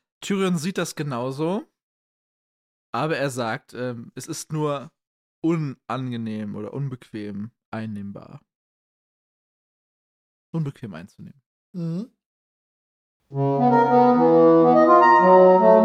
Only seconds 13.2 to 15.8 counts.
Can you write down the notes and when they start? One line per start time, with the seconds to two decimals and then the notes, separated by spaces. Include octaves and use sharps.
13.33 C#3
13.58 B3
13.71 A#4
13.88 B3
14.15 E3
14.63 B3
14.75 D#5
14.88 F4
15.01 A#5
15.21 F#3
15.59 A3